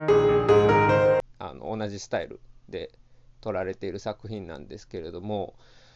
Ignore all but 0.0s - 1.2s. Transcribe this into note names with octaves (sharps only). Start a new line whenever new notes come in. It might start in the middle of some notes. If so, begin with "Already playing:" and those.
Already playing: D#3
A#1 G#4
A#1
G#2 G#4
D#3 A#4
D#3 C5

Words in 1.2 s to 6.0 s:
あの、同じスタイルで撮られている作品なんですけれども、